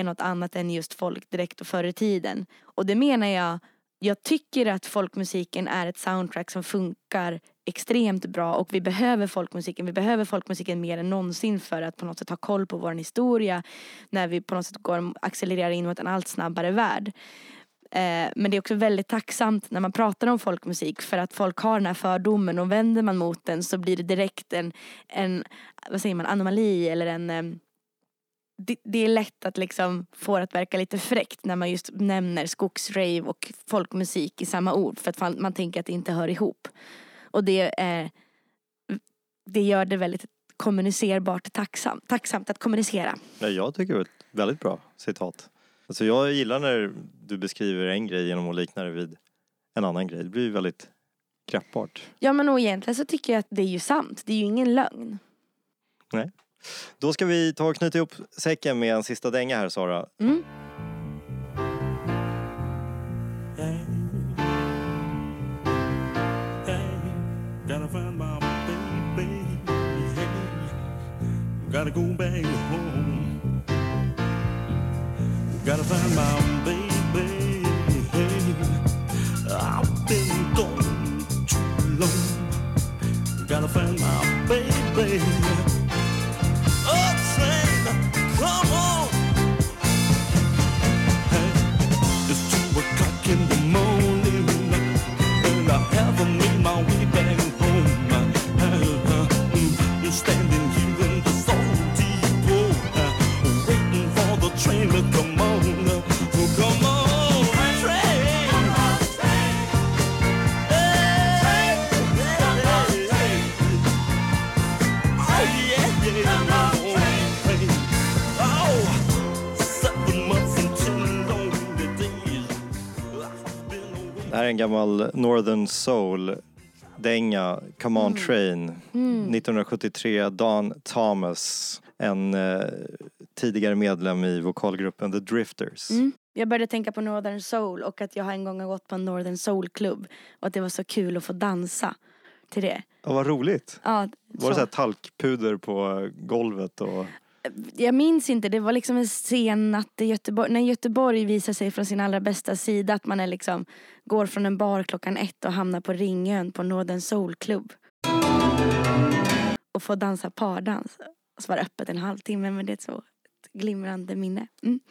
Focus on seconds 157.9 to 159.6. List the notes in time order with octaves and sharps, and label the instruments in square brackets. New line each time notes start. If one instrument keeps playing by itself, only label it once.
[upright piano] E3 [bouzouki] E4
[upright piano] E2 [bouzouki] D4
[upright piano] C3 [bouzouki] E4
[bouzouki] F3 [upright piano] A4
[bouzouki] E3
[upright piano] B3
[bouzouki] B2
[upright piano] D4
[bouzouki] E3 [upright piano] G3
[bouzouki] F3
[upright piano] A2 [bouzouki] E3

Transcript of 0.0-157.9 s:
är något annat än just folk direkt och förr i tiden. Och det menar jag, jag tycker att folkmusiken är ett soundtrack som funkar extremt bra och vi behöver folkmusiken. Vi behöver folkmusiken mer än någonsin för att på något sätt ha koll på vår historia när vi på något sätt går accelererar in mot en allt snabbare värld. Eh, Men det är också väldigt tacksamt när man pratar om folkmusik för att folk har den här fördomen och vänder man mot den så blir det direkt en, en vad säger man, anomali eller en eh, det, det är lätt att liksom få det att verka lite fräckt när man just nämner skogsrave och folkmusik i samma ord för att man, man tänker att det inte hör ihop. Och det, är, det gör det väldigt kommunicerbart tacksamt, tacksamt att kommunicera. Jag tycker det var ett väldigt bra citat. Alltså jag gillar när du beskriver en grej genom att likna det vid en annan grej. Det blir ju väldigt greppbart. Ja men och egentligen så tycker jag att det är ju sant, det är ju ingen lögn. Nej. Då ska vi ta och knyta ihop säcken med en sista dänga här Sara. Mm. Gotta find my baby. En gammal Northern Soul dänga, Come On Train. 1973, Don Thomas. En eh, tidigare medlem i vokalgruppen The Drifters. Mm. Jag började tänka på Northern Soul och att jag en gång har gått på en Northern Soul-klubb. Och att det var så kul att få dansa till det. Ja, vad roligt. Ja, Var det så här talkpuder på golvet och... jag minns inte, det var liksom en sen natt i Göteborg. När Göteborg visar sig från sin allra bästa sida. Att man är liksom, går från en bar klockan ett och hamnar på Ringön på Northern Soul Club.